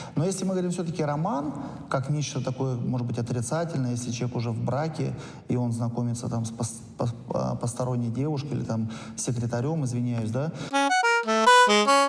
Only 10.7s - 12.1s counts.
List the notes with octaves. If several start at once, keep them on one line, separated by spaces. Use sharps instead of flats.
C#4
F#5
A#4
A3
B4
G#3
C#4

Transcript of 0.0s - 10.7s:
Но если мы говорим все-таки роман, как нечто такое, может быть, отрицательное, если человек уже в браке, и он знакомится там с а, посторонней девушкой или там секретарем, извиняюсь, да,